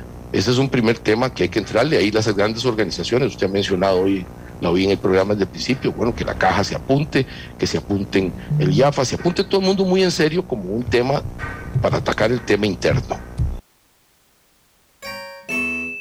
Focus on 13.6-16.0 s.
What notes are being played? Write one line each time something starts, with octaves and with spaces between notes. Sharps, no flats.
C#5 G5 A#5
E2 A4 C#6 E7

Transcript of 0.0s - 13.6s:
Ese es un primer tema que hay que entrarle. Ahí las grandes organizaciones, usted ha mencionado hoy, la oí en el programa desde el principio, bueno, que la caja se apunte, que se apunten el IAFA, se apunte todo el mundo muy en serio como un tema para atacar el tema interno,